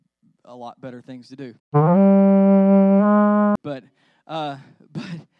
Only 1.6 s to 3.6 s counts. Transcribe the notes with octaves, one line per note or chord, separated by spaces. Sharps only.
D3
D#3
F3
G3
G#3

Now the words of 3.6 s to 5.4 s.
But uh, but